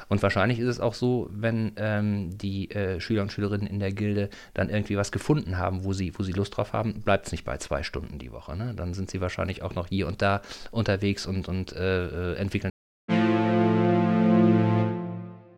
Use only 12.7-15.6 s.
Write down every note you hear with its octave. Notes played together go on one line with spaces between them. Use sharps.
A2 F3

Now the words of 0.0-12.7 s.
Und wahrscheinlich ist es auch so, wenn ähm, die äh, Schüler und Schülerinnen in der Gilde dann irgendwie was gefunden haben, wo sie, wo sie Lust drauf haben, bleibt es nicht bei zwei Stunden die Woche. Ne? Dann sind sie wahrscheinlich auch noch hier und da unterwegs und, und äh, äh, entwickeln